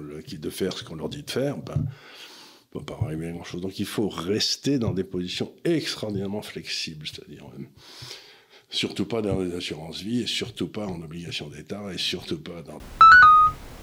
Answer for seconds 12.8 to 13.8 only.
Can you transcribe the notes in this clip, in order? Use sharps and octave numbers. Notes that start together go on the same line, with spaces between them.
E6
F#6
D#6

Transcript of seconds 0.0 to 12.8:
de faire ce qu'on leur dit de faire, ben, on va pas arriver à grand chose. Donc il faut rester dans des positions extraordinairement flexibles, c'est-à-dire euh, surtout pas dans des assurances vie et surtout pas en obligation d'État et surtout pas dans